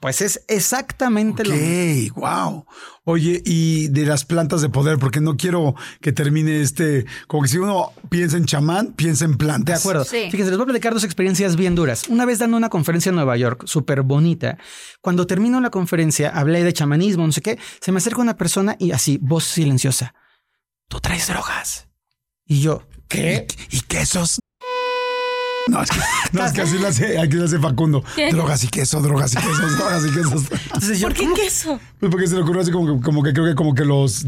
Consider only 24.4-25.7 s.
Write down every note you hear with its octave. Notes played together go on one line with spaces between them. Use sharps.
B4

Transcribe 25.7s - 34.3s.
No, es que, no, es que así lo hace, aquí lo hace Facundo. Drogas y queso, drogas y quesos, drogas y quesos. Entonces yo, ¿Por qué ¿cómo? queso? Pues porque se le ocurrió así como que, como que creo que como que los